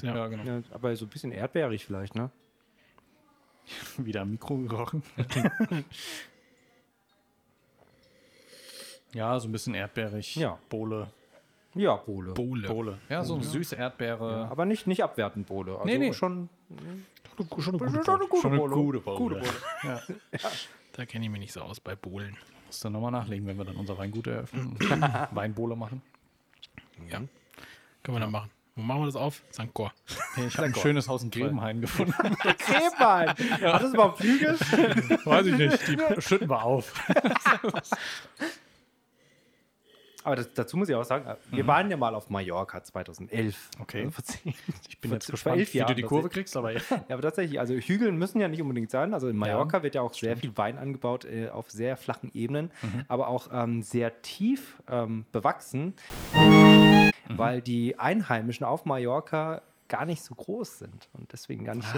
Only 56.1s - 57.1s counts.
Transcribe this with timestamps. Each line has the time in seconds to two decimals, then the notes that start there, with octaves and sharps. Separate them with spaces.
56.35 D#3 G#3 A#5
56.49 C#6
56.64 A#5
56.77 A#5
56.91 G#5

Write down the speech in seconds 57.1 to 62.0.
Mhm. weil die Einheimischen auf Mallorca gar nicht so groß sind und deswegen gar nicht so